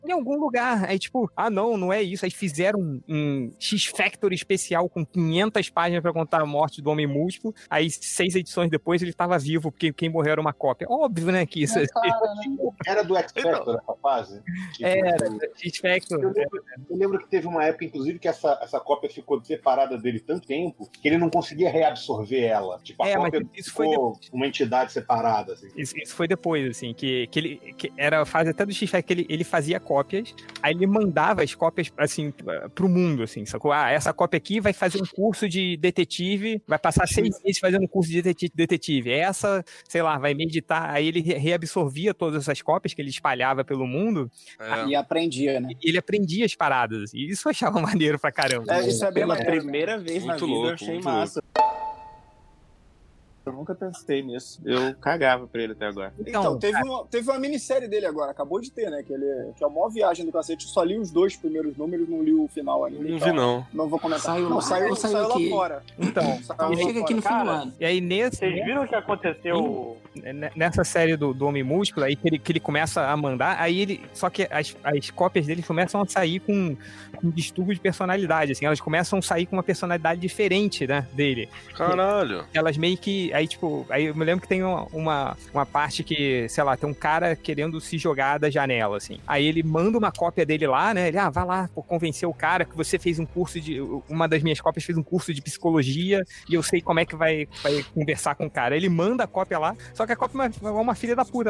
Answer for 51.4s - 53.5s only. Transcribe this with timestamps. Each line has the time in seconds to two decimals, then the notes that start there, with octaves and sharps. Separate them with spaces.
51.56 D#5 A5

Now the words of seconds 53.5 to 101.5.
Eu nunca pensei nisso. Eu cagava pra ele até agora. Então, teve, uma, teve uma minissérie dele agora, acabou de ter, né? Que, ele, que é a maior viagem do cacete. Eu só li os dois primeiros números, não li o final ainda. Não então vi, não. Não vou comentar. Saiu não, lá, saiu, saiu, saiu lá aqui? fora. Então, Saiu Então lá chega aqui no fim Cara, do ano. e aí nesse, Vocês viram o que aconteceu? Né, nessa série do, do Homem Múltiplo, aí que ele, que ele começa a mandar, aí ele. Só que as, as cópias dele começam a sair com, com distúrbio de personalidade, assim, elas começam a sair com uma personalidade diferente, né, dele. Caralho. Elas meio que. Aí, tipo, aí eu me lembro que tem uma, uma, uma parte que, sei lá, tem um cara querendo se jogar da janela, assim. Aí ele manda uma cópia dele lá, né? Ele, ah, vai lá, convencer o cara que você fez um curso de. Uma das minhas cópias fez um curso de psicologia e eu sei como é que vai, vai conversar com o cara. Ele manda a cópia lá, só que a cópia é uma, uma filha da puta,